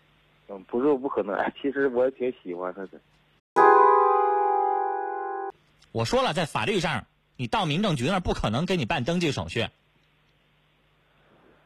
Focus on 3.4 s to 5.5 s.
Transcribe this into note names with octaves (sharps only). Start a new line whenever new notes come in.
F4 G4 G#4 B4